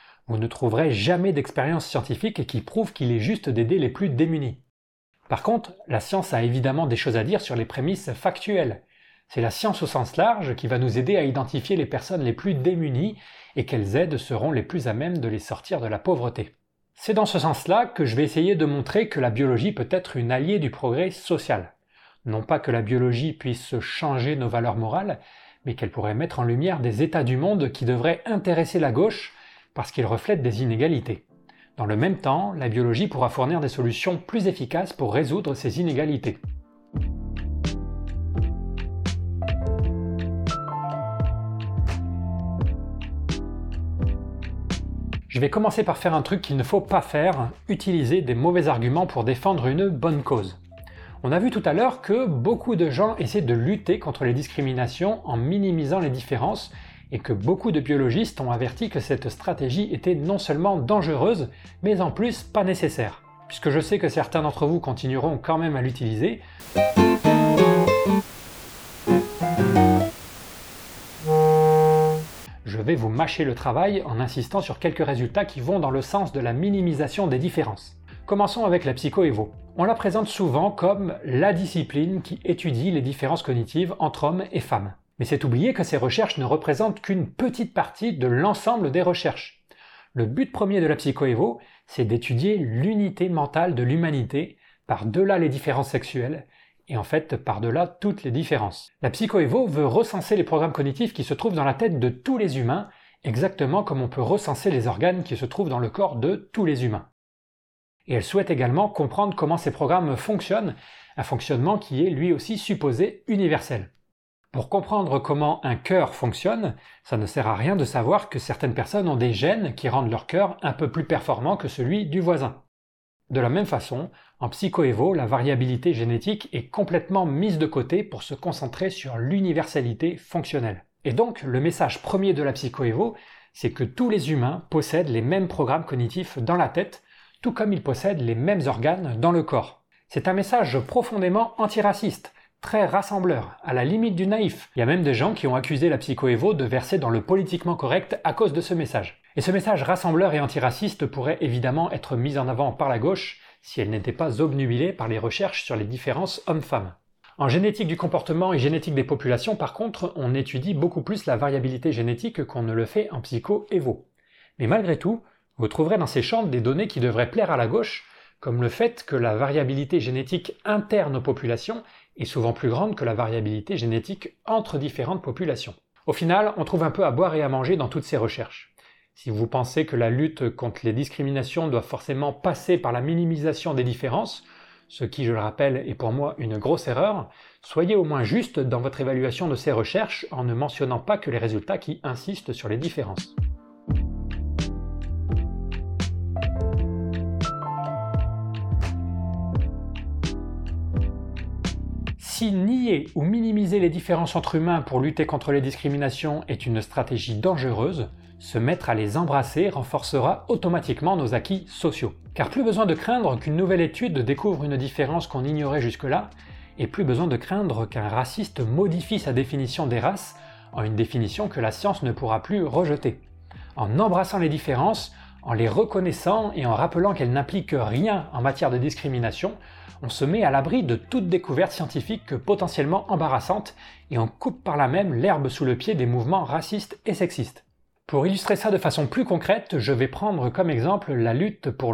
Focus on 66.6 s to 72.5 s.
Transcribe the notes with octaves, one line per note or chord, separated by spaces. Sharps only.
C5 D#5 G5
A3 C4 F4 A4
D#3 A3 A#3 D#4 G#4 A4
E3 F3 F#4 G#4 C#5
A4 C5
G3 A3
C#3 F#3 B3 F4 G#4
G#4
E3 F3 F5
A2 C3 F#3 G4
F#2 D#4 F4 F#5
E4 E5
D#3